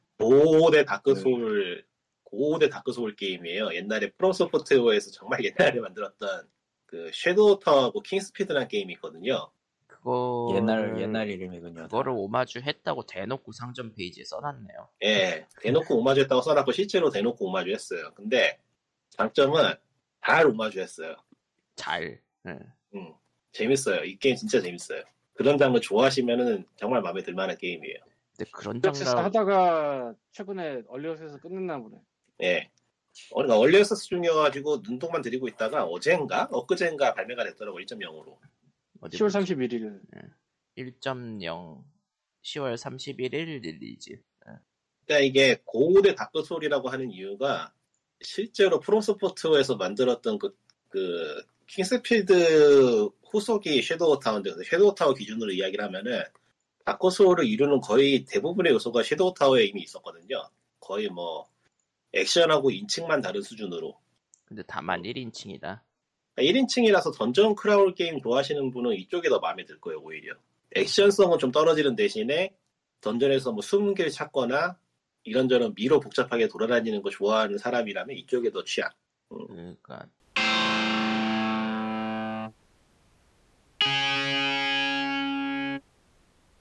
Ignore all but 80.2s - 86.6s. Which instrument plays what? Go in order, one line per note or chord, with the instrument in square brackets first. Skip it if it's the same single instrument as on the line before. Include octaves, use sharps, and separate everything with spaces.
[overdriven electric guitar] A2 C5
C#4 G#4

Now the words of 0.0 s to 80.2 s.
고대 Dark Souls, 고대 Dark Souls 게임이에요. 옛날에 FromSoftware에서 정말 옛날에 만들었던 그 Shadow Tower하고 King's Field라는 게임이 있거든요. 그거 옛날, 옛날 이름이군요. 그거를 오마주 했다고 대놓고 상점 페이지에 써놨네요. 예, 대놓고 오마주 했다고 써놨고 실제로 대놓고 오마주 했어요. 근데 장점은 잘 오마주 했어요. 잘. 예. 음, 재밌어요. 이 게임 진짜 재밌어요. 그런 장르 좋아하시면은 정말 마음에 들 만한 게임이에요. 근데 그런 장르 하다가 최근에 early access에서 끝냈나 보네 예. 어, 그러니까 early access 중이어가지고 눈독만 들이고 있다가 어젠가? 엊그젠가 발매가 됐더라고 1.0으로. 어디 10월 31일 1.0 10월 31일 release. 그러니까 이게 고대 Dark Soul이라고 하는 이유가 실제로 FromSoftware에서 만들었던 그, 그, King's Field 후속이 Shadow Tower인데, 그 Shadow Tower 기준으로 이야기를 하면은, Dark Soul을 이루는 거의 대부분의 요소가 Shadow Tower에 이미 있었거든요. 거의 뭐, 액션하고 인칭만 다른 수준으로. 근데 다만 1인칭이다. 1인칭이라서 dungeon crawl 게임 좋아하시는 분은 이쪽이 더 마음에 들 거예요, 오히려. 액션성은 좀 떨어지는 대신에 dungeon에서 뭐 숨은 길 찾거나 이런저런 미로 복잡하게 돌아다니는 거 좋아하는 사람이라면 이쪽에 더 취향. 그러니까